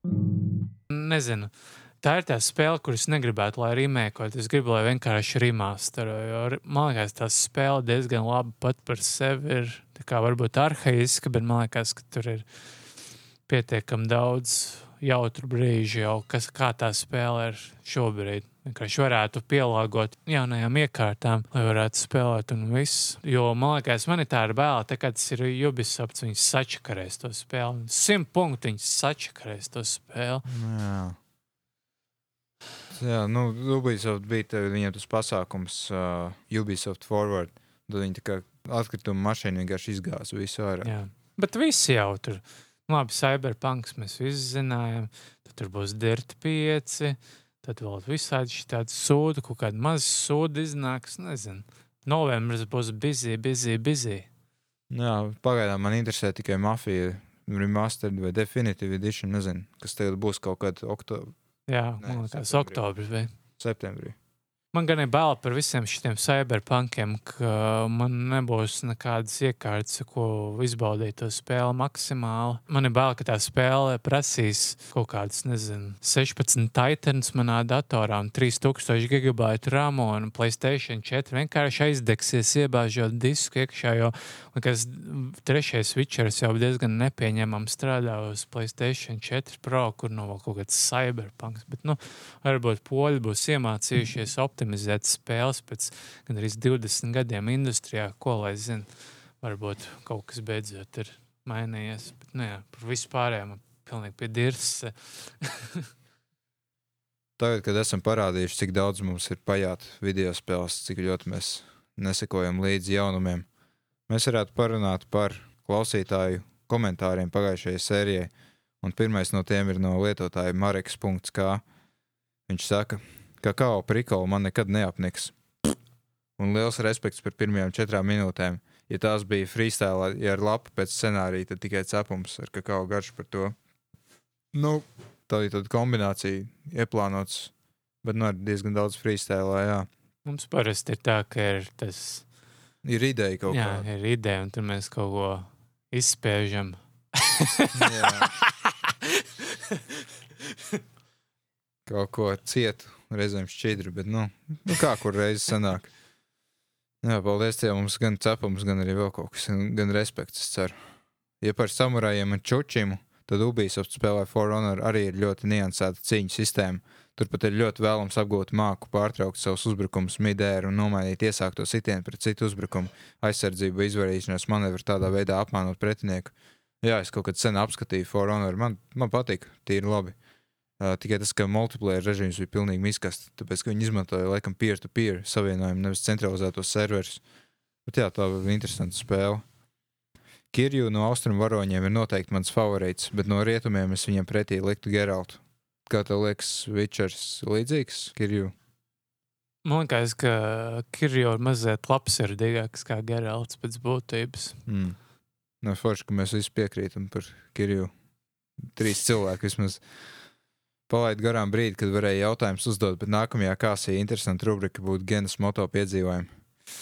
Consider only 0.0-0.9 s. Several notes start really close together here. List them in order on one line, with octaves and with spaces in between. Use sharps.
F3 G3 G#2 B2 E3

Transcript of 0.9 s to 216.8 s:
nezinu. Tā ir tā spēle, kuras negribētu, lai rīmēkot. Es gribu, lai vienkārši rīmāstaro. Man liekas, tā spēle diezgan labi pat par sevi ir. Kā varbūt arhaiska, bet man liekas, ka tur ir pietiekami daudz jautru brīžu, jau kas, kā tā spēle ir šobrīd. Vienkārši varētu pielāgot jaunajām iekārtām, lai varētu spēlēt un viss. Jo man liekas, man ir tāda baila, tā kā tas ir Ubisoft, viņi sačakarēs to spēli. Simt punktu viņi sačakarēs to spēli. Jā. Jā, nu, Ubisoft bija tā, viņiem tas pasākums, uh, Ubisoft Forward. Tad viņi tā kā atkrituma mašīna vienkārši izgāza visu ārā. Jā. Bet visi jau tur, nu, labi, cyberpunks mēs visi zinājām, tad tur būs Dirt 5. Tad vēl visādi tādi sūdi, kaut kādi mazi sūdi iznāks. Nezinu. Novembris būs busy, busy, busy. Jā, pagaidām man interesē tikai mafija, remastered vai definitive edition. Nezinu, kas tagad būs kaut kad oktobrī, Jā, Nē, man liekas, oktobris. Vai? septembrī. Man gan ir bail par visiem šiem cyberpunkiem, ka man nebūs nekādas iekārtas, ko izbaudīt to spēli maksimāli. Man ir bail, ka tā spēle prasīs kaut kādas, nezinu, 16 titans manā datorā un 3000 gigabaitu RAM un Playstation 4 vienkārši aizdegsies, iebāžot disku iekšā, jo kas trešais Witchers jau diezgan nepieņemam strādā uz Playstation 4 Pro, kur nav vēl kaut kāds cyberpunks, bet, nu, varbūt poļi būs iemācījušies optimizēt spēles pēc gandrīz 20 gadiem industrijā, ko lai zina. Varbūt kaut kas beidzot ir mainījies. Bet, nu, jā, par vispārējiem man pilnīgi pie dirsa. Tagad, kad esam parādījuši, cik daudz mums ir pajāta video spēles, cik ļoti mēs nesekojam līdzi jaunumiem, mēs varētu parunāt par klausītāju komentāriem pagājušajai sērijai. Un pirmais no tiem ir no lietotāja Mareks.k. Viņš saka, ka kakao prikolu man nekad neapniks. Un liels respekts par pirmajām četrām minūtēm. Ja tās bija freestyle, ja ar lapu pēc scenārija, tad tikai cepums ar kakao garšu par to. Nu, tā ir tāda kombinācija, ieplānots, bet nu, ar diezgan daudz freestyle. Jā. Mums parasti ir tā, ka ir tas Ir ideja kaut jā, kāda. ir ideja, un tur mēs kaut ko izspiežam. Jā. Kaut ko cietu, reizēm šķidru, bet nu, nu kā kur reizes sanāk. Jā, paldies Dievam, mums gan cepums, gan arī vēl kaut kas, gan respekts, es ceru. Ja par samurajiem un čučimu, tad Ubisoft spēlē For Honor arī ir ļoti niansēta cīņu sistēma. Turpat ir ļoti vēlams apgūt māku, pārtraukt savus uzbrukumus midēru un nomainīt iesākto sitienu pret citu uzbrukumu, aizsardzību, izvairīšanās manevru, tādā veidā apmānot pretinieku. Jā, es kaut kad sen apskatīju For Honor, man, man patīk, tīri labi. Uh, tikai tas, ka multiplayer režīms bija pilnīgi miskasts, tāpēc, ka viņi izmantoja laikam peer-to-peer savienojumu, nevis centralizētos serverus. Bet jā, tā bija interesanta spēle. Kirju no austrumu varoņiem ir noteikti mans favorīts, bet no rietumiem es viņiem pretī liktu Geraltu. Kā tev liekas, Vičers līdzīgs Kirju? Man liekas, ka Kirjo ir mazliet labsirdīgāks kā Geralds pēc būtības. Mm. No forši, ka mēs visi piekrītam par Kirju. Trīs cilvēki vismaz palaid garām brīdi, kad varēja jautājumus uzdot, bet nākamajā kāsī interesanta rubrika būtu Genas moto piedzīvojumi.